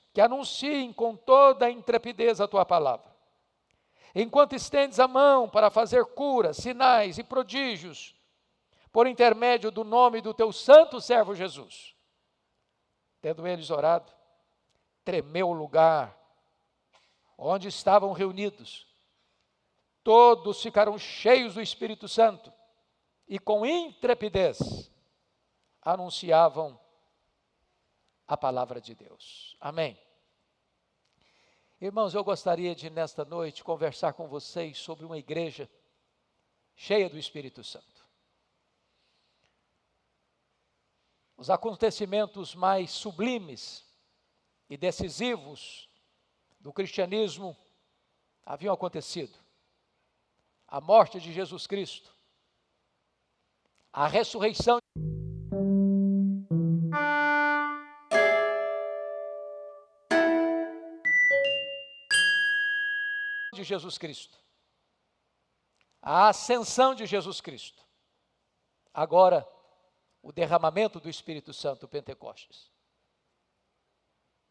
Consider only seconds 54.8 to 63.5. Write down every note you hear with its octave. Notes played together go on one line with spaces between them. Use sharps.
G#1
G3
E3
D4
G#4 D5 E5
E4 A4 F#5 B5
B6
C#5
F7
G#6 F7 G7